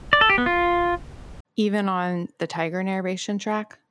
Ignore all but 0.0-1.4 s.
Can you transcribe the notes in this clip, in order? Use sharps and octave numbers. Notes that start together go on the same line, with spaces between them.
D5
A4
G4
B3
F4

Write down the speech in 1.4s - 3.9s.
Even on the tiger narration track?